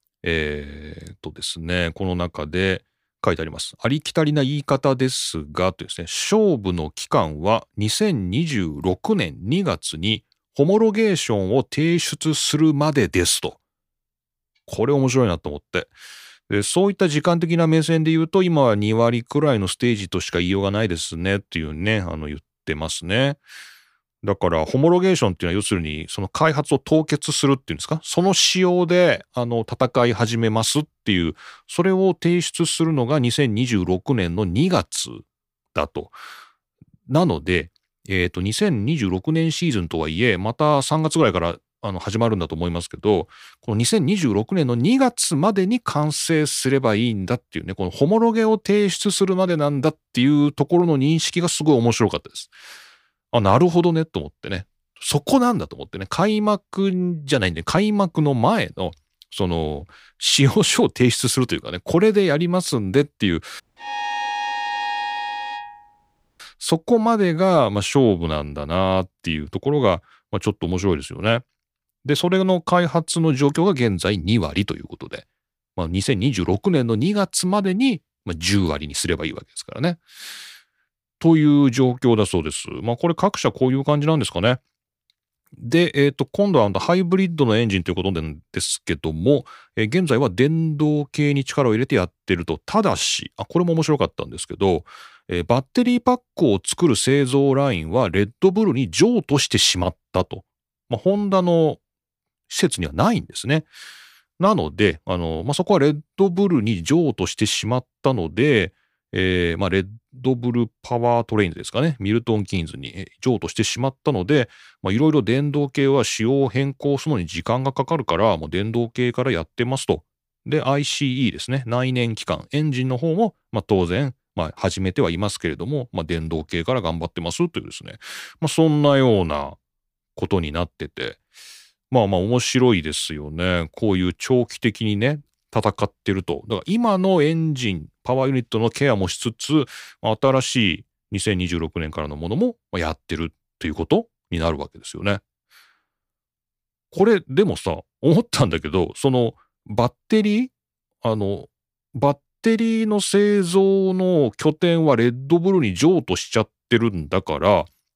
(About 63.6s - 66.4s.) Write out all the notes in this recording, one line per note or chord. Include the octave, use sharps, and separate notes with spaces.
G#5 A#5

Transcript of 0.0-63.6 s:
えー、とですね、この中で書いてあります。ありきたりな言い方ですが、とですね、勝負の期間は2026年2月にホモロゲーションを提出するまでですと。これ面白いなと思って。そういった時間的な目線で言うと、今は2割くらいのステージとしか言いようがないですねっていうね、あの言ってますね。だから、ホモロゲーションっていうのは要するに、その開発を凍結するっていうんですか？その仕様で、あの、戦い始めますっていう、それを提出するのが2026年の2月 だと。なので、えっ、ー、と、2026年シーズンとはいえ、また3月ぐらいからあの始まるんだと思いますけど、この2026年の2月までに完成すればいいんだっていうね、このホモロゲを提出するまでなんだっていうところの認識がすごい面白かったです。あ、なるほどねと思ってね。そこなんだと思ってね。開幕じゃないんで、開幕の前の、その、使用書を提出するというかね、これでやりますんでっていう、